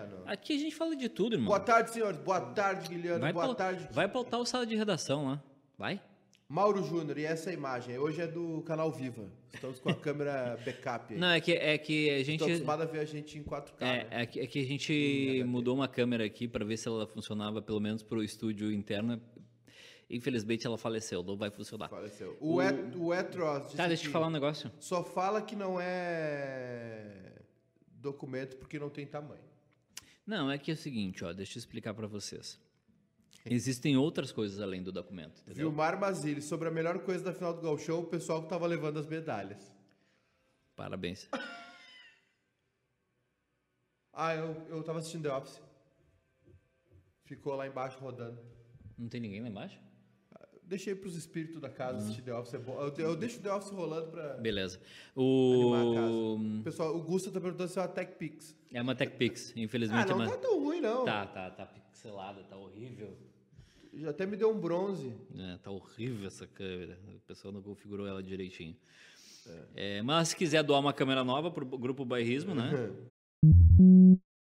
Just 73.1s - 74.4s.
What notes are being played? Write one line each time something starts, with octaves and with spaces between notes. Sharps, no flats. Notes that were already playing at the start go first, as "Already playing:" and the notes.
D#3
F2
E2
F2
F#3